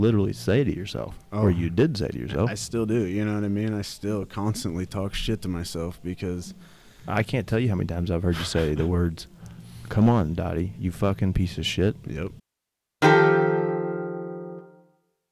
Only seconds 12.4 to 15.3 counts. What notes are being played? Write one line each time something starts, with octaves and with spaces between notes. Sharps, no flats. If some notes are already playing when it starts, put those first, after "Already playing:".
D#3 F3 G4 A4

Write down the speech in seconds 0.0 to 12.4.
literally say to yourself, or Oh. you did say to yourself. I still do. You know what I mean? I still constantly talk shit to myself because I can't tell you how many times I've heard you say the words, "Come on, Dotty, you fucking piece of shit. Yep.